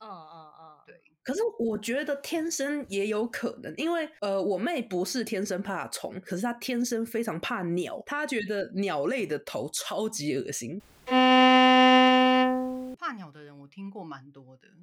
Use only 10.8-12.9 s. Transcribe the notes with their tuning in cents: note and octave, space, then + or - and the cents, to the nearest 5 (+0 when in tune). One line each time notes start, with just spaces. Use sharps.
C4 -40